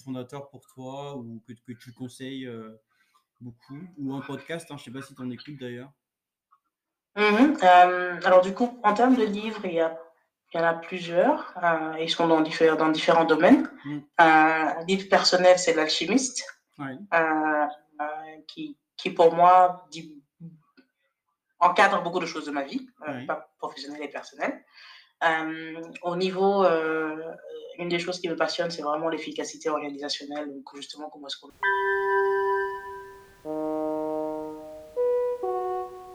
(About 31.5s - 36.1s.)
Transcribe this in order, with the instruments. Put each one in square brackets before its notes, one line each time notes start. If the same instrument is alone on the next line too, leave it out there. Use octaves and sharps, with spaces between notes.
[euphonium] G4 [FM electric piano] B5 G6 A6
[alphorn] D#3
B4
F#4